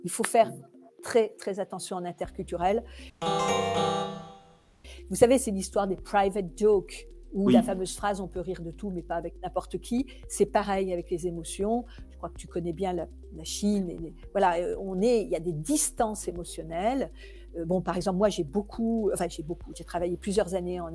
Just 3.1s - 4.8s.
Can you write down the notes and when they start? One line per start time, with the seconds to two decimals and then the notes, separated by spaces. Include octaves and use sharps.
3.22 E3 G3
3.39 C5
3.48 G2 A#4
3.75 E3 G3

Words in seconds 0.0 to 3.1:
Il faut faire très très attention en interculturel.